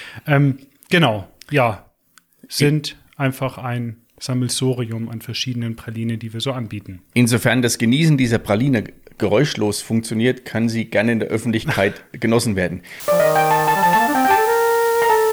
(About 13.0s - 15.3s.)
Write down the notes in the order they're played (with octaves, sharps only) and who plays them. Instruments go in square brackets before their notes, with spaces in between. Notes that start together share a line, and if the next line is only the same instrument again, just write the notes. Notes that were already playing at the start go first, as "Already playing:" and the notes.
[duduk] F3 [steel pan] D5
[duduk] D#3 [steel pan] D#5
[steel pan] G5
A5
A5
[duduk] G3
[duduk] F3 [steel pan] A5
[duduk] A3 [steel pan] A5
[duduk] A#3
D4
[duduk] C4 [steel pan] G5
[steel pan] G5
[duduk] G4 [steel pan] A5
[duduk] A4
A#4
[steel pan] A#5
[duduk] A#4
[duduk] A4 [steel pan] A5